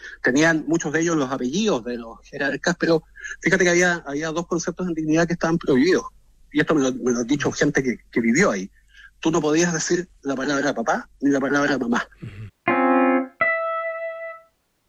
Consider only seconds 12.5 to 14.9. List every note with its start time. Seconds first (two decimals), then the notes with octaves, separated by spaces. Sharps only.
12.68 C4 C#4 F4
13.41 E5